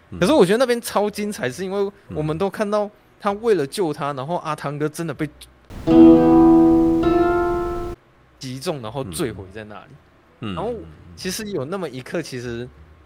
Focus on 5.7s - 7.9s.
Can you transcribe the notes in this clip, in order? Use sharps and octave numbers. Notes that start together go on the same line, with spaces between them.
E3 B3
G4
F4 A4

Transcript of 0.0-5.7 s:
可是我觉得那边超精彩，是因为我们都看到他为了救他，然后阿汤哥真的被